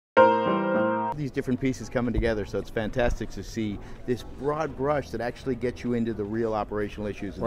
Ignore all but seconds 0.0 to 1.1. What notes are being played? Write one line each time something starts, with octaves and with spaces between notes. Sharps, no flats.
A2 A#4 C5
E3 G3
A2